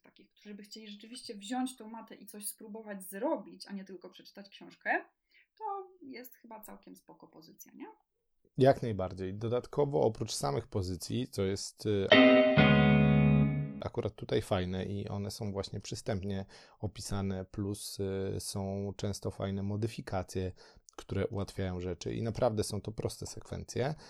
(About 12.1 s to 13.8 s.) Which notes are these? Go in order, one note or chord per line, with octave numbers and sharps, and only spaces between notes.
B3 C4 G4 A4 D#5
D2 G#3 B3 C#4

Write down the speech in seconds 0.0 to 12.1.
takich, którzy by chcieli rzeczywiście wziąć tą matę i coś spróbować zrobić, a nie tylko przeczytać książkę, to jest chyba całkiem spoko pozycja, nie? Jak najbardziej. Dodatkowo oprócz samych pozycji, co jest y,